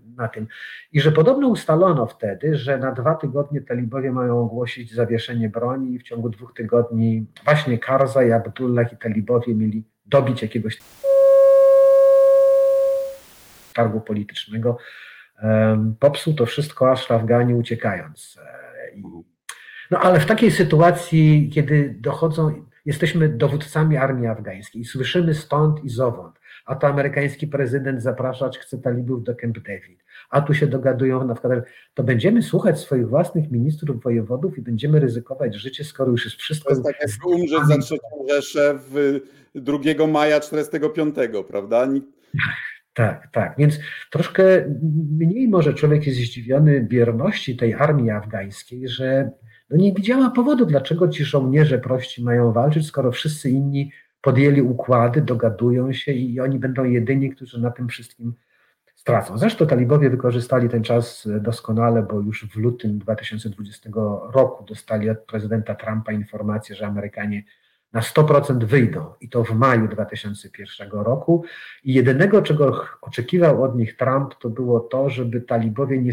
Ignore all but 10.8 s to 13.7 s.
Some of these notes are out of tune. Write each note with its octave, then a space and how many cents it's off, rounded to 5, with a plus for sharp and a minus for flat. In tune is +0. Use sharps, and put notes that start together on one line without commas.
C#5 -35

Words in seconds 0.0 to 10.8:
na, tym. I że podobno ustalono wtedy, że na dwa tygodnie talibowie mają ogłosić zawieszenie broni i w ciągu dwóch tygodni właśnie Karzaj, Abdullah i talibowie mieli dobić jakiegoś